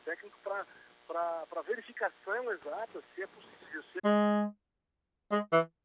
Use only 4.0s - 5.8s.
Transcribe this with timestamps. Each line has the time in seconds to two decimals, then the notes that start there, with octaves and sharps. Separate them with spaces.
4.05 G#3
5.32 G#3
5.52 E3